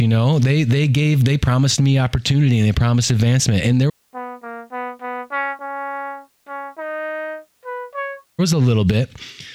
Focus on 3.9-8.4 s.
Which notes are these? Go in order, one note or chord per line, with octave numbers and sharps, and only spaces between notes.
B3
A#3
B3
B3
C#4
C#4
C#4
D#4
B4
C#5